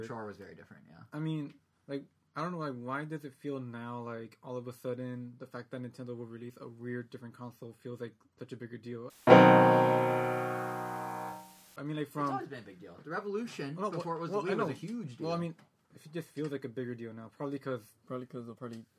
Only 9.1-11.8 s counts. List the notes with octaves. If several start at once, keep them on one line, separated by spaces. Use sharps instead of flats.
B2 D#3 F#3 C4